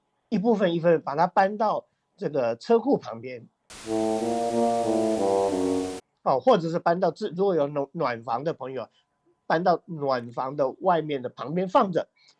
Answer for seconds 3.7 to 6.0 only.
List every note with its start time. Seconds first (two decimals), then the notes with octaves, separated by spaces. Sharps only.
3.87 A2
4.20 A#2
4.52 A#2
4.84 A2
5.18 G2
5.51 F#2